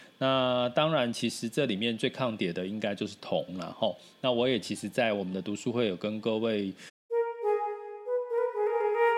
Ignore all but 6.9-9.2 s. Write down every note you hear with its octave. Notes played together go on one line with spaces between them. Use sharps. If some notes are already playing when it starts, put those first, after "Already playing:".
A#4
G#4
B4
A#4
B4
G#4
A#4
G#4
A#4